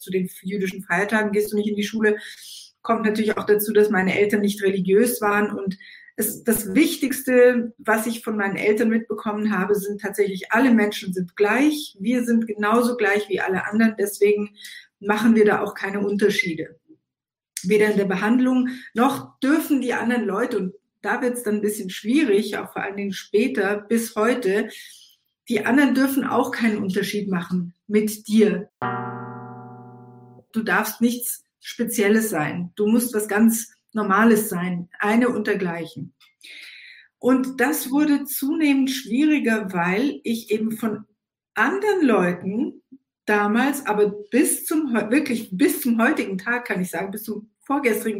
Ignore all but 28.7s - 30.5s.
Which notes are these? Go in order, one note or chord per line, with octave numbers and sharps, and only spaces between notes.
B2 G3 A#3